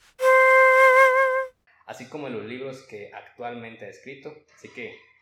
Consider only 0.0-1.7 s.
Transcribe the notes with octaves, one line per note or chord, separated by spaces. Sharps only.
C5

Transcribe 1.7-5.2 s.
así como en los libros que actualmente ha escrito. Así que